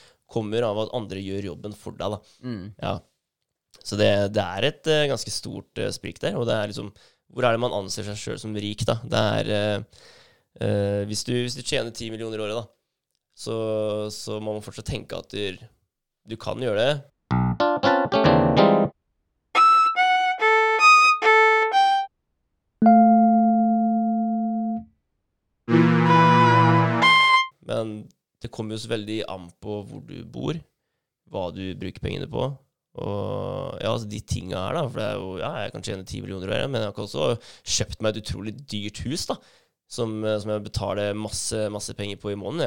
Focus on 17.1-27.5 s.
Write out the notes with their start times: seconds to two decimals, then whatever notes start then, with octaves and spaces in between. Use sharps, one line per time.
17.31 B1
17.60 D4 F4
17.83 C4 C#4 F4 B4 A5
18.12 A3 C#4 G4
18.24 D#2 C#3 E3 A#3 C4 D4
18.57 E3 G3 G#3 C4 D#4 F4
19.55 E6
19.97 F#5
20.40 A4
20.81 D#6
21.22 A4
21.74 G5
22.82 A3 F5
25.67 A#2 E3
26.07 B4
27.02 C6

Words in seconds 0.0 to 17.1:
kommer av at andre gjør jobben for deg. da. Mm. Ja. Så det, det er et uh, ganske stort uh, sprik der. Og det er liksom Hvor er det man anser seg sjøl som rik, da? Det er eh, hvis, du, hvis du tjener ti millioner i året, da, så, så må man fortsatt tenke at du, du kan gjøre det,